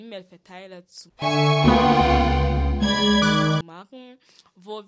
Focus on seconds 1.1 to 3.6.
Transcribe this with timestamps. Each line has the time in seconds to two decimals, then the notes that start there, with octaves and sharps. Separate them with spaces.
1.22 D3 E5 G#5 C#6
1.64 D2 A#3 B3 F4 F#5 G5
2.01 C#2
2.82 G#3 D5 B5 G#6
3.22 D#3 D6 F#6